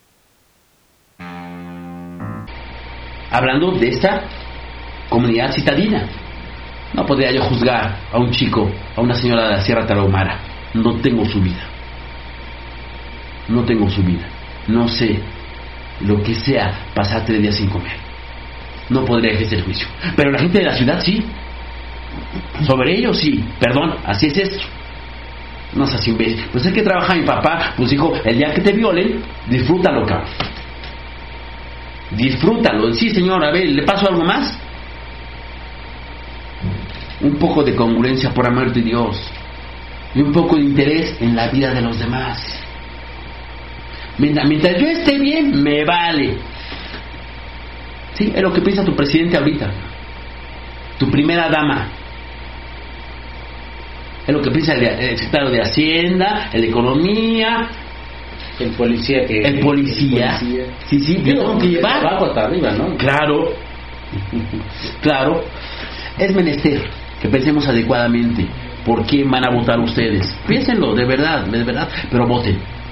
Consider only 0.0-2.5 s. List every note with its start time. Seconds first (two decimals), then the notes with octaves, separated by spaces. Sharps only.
1.20 F2
2.20 A1 G#2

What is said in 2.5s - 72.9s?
Hablando de esta comunidad citadina. No podría yo juzgar a un chico, a una señora de la Sierra Tarahumara. No tengo su vida. No tengo su vida. No sé lo que sea pasar tres días sin comer. No podría ejercer juicio. Pero la gente de la ciudad sí. Sobre ellos sí. Perdón, así es esto. No sé si Pues es que trabaja mi papá. Pues dijo, el día que te violen, disfrútalo, cabrón. Disfrútalo. Sí, señor, a ver, ¿le paso algo más? Un poco de congruencia por amor de Dios. Y un poco de interés en la vida de los demás. Mientras, mientras yo esté bien, me vale. Sí, es lo que piensa tu presidente ahorita. Tu primera dama. Es lo que piensa el, el secretario de Hacienda, el de Economía, El policía que... el policía. Sí, sí, yo tengo que llevar. abajo hasta arriba, ¿no? Claro, claro. Es menester que pensemos adecuadamente por quién van a votar ustedes. Piénsenlo, de verdad, de verdad, pero voten.